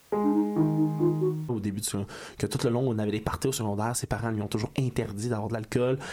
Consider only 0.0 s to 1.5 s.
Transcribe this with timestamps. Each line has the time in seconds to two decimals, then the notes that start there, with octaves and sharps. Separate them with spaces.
0.12 G#3
0.24 D4
0.34 D#4
0.56 D#3 E4
0.77 D#4
0.99 D#3 F4
1.21 F#4